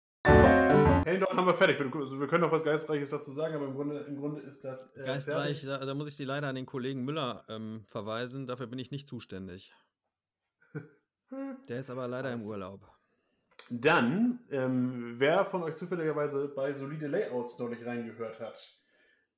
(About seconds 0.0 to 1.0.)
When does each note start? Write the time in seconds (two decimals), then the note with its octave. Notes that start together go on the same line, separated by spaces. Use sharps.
0.25 D1 F2 A3 D4 F#4 A6
0.43 C4 F#4 C5 C#5 D#5 F5
0.70 D3 G3
0.85 F2 C#4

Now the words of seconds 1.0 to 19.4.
Hellendorf haben wir fertig. Wir, also wir können noch was Geistreiches dazu sagen, aber im Grunde, im Grunde ist das. Äh, Geistreich, da, da muss ich Sie leider an den Kollegen Müller ähm, verweisen. Dafür bin ich nicht zuständig. Der ist aber leider im Urlaub. Dann, ähm, wer von euch zufälligerweise bei solide Layouts neulich reingehört hat,